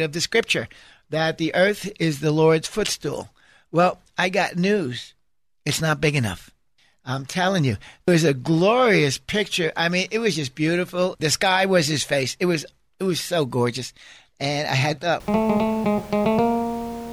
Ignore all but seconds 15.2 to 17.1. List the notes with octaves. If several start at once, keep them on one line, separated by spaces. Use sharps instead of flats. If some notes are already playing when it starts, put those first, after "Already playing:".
G#3
A3
G#3
A3
G#3
G#3
A3
A#3